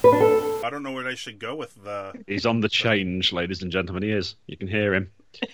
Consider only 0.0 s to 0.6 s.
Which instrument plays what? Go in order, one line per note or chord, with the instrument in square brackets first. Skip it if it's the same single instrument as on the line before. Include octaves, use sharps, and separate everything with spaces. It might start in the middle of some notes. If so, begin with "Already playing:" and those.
[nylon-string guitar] B4
D4
A4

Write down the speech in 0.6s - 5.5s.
I don't know where I should go with the. he's on the change, ladies and gentlemen. He is. You can hear him.